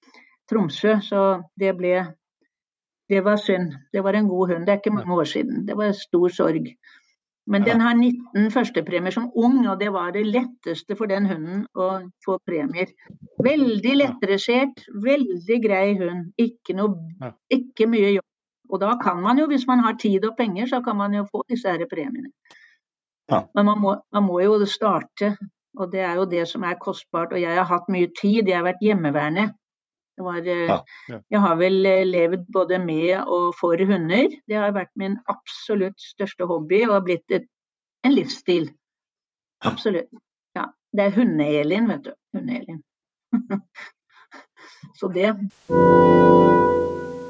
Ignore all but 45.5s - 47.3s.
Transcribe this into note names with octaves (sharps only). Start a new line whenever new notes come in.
G1 F2 G3 B4